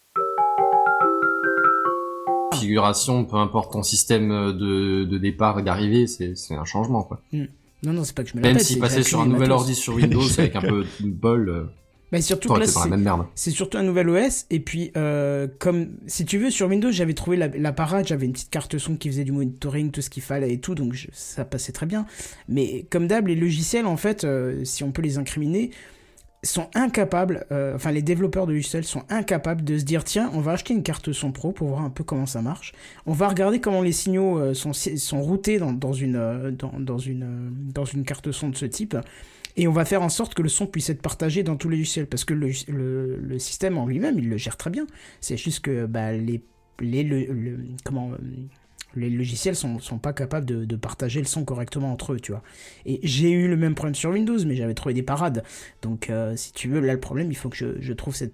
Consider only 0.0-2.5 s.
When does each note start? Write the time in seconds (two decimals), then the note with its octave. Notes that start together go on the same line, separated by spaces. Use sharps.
0.16 G4 A#4 C#5 E6
0.38 G#5
0.58 G4 A#4 C#5 G5
0.73 G#5
0.86 F6
1.00 E4 G4 C5 E6
1.22 F6
1.43 E4 G4 C5 G6
1.57 F6
1.64 E6
1.85 F4 C5 C#6
2.27 F4 C5 G5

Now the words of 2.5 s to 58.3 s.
configuration, peu importe ton système de, de départ et d'arrivée, c'est c'est un changement quoi. Non, non, c'est pas que je me la Même pète, si c'est que passer j'ai sur un nouvel ordi sur Windows avec un peu de bol, euh, Ben, surtout là, c'est, surtout un nouvel OS et puis euh, comme si tu veux sur Windows j'avais trouvé la, la parade j'avais une petite carte son qui faisait du monitoring tout ce qu'il fallait et tout donc je- ça passait très bien. Mais comme d'hab les logiciels en fait euh, si on peut les incriminer sont incapables, euh, enfin les développeurs de logiciels sont incapables de se dire tiens, on va acheter une carte son pro pour voir un peu comment ça marche. On va regarder comment les signaux euh, sont sont routés dans, dans une euh, dans, dans une dans une carte son de ce type. Et on va faire en sorte que le son puisse être partagé dans tous les logiciels parce que le, le, le système en lui-même il le gère très bien. C'est juste que bah, les les le, comment les logiciels sont, sont pas capables de, de partager le son correctement entre eux, tu vois. Et j'ai eu le même problème sur Windows, mais j'avais trouvé des parades. Donc, euh, si tu veux, là, le problème, il faut que je, je trouve cette